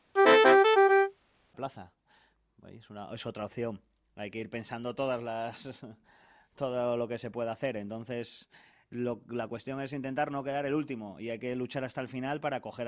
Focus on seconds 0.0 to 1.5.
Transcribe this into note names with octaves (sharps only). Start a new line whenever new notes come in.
G4
C4 E4 A4
C4 E4 G4
A4
G4
G4